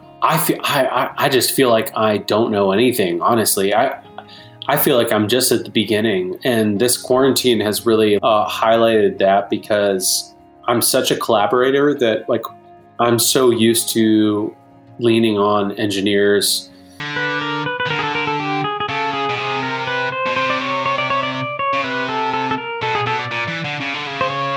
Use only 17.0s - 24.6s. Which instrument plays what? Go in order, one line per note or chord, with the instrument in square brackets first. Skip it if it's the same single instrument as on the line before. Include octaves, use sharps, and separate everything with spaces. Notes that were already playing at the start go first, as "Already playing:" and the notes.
Already playing: [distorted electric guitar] D3
[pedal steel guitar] B4
A#4
B4
B4
[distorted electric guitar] D#3
[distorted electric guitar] D3 [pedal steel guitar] A#4
[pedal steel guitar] G#4
A4
A#4
A4
G4
G#4
G#4
[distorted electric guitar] C#3 [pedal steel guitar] A4
[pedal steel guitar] G#4
[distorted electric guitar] B2
[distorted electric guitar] C3 [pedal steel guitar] G#4
[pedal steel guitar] A#4
B4
C5
[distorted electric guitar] B2
[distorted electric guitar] C3 [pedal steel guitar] C5
[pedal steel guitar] D5
C#5
C#5
D5
C#5
D5
D5
C#5
[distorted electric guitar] C#3
[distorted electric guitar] C3 [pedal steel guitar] B4
[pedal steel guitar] A4
A4
A4
A#4
[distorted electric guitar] B2 [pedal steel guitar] A4
[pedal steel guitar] G#4
[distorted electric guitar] B2 [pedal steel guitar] A4
[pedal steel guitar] D5
[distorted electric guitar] A#2
E3
D3
C#3
D3
C#3
[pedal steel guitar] C5
C#5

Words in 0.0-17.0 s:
I feel I, I, just feel like I don't know anything. Honestly, I I feel like I'm just at the beginning, and this quarantine has really uh, highlighted that because I'm such a collaborator that like I'm so used to leaning on engineers,